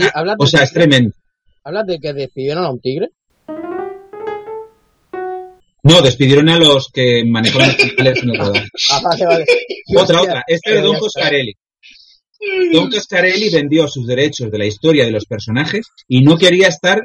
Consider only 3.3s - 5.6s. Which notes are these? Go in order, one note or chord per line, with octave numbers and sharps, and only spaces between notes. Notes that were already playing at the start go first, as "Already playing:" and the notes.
D#4
E4
F4
F#4
G4
G#4
A4
G#4
A4
F#4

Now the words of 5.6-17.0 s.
No, despidieron a los que manejaban los animales en el rodaje. Ah, vale, vale. Otra, otra. Este es Don Coscarelli. Don Coscarelli vendió sus derechos de la historia de los personajes y no quería estar